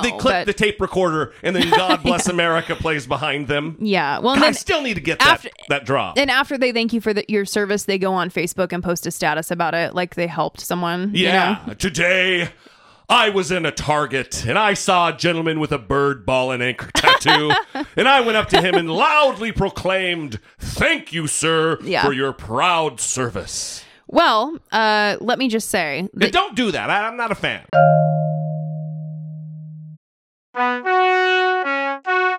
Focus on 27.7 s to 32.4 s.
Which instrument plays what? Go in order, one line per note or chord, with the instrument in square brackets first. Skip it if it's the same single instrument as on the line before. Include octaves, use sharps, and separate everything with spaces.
[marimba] D#3 C#5 D#5 F5 F6
[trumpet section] B3
F#4
C#4
F#4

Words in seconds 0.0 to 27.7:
They clip but- the tape recorder and then God Bless America plays behind them. yeah. Well, and God, I still need to get after- that, that drop. and after they thank you for the, your service, they go on Facebook and post a status about it, like they helped someone. you Yeah. know? Today, I was in a Target and I saw a gentleman with a bird ball and anchor tattoo. and I went up to him and loudly proclaimed, Thank you, sir, Yeah. for your proud service. Well, uh, let me just say that don't do that. I, I'm not a fan.